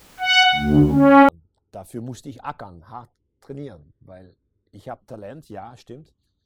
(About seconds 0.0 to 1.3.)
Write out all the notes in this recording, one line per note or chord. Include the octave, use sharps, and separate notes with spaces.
F#5
D2
C#4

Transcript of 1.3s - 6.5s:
ähm, dafür musste ich ackern, hart trainieren, weil ich habe Talent, ja, stimmt.